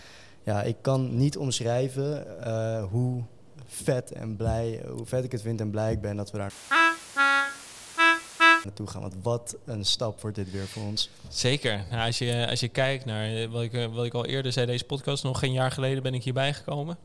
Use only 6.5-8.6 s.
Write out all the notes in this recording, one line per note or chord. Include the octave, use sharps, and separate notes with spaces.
C#4
E4
C#4
E4
E4